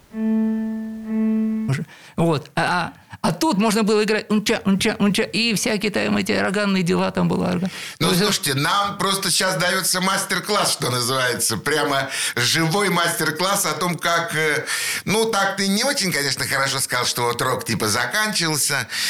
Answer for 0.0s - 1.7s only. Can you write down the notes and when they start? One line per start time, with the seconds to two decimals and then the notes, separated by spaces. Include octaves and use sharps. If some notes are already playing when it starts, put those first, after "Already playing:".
0.12 A3
1.05 A3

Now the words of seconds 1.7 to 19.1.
уже. Вот. А, а тут можно было играть унча, унча, унча, и всякие там эти органные дела там было. Ну, есть слушайте, нам просто сейчас дается мастер-класс, что называется. Прямо живой мастер-класс о том, как... э, Ну, так ты не очень, конечно, хорошо сказал, что вот рок типа заканчивался.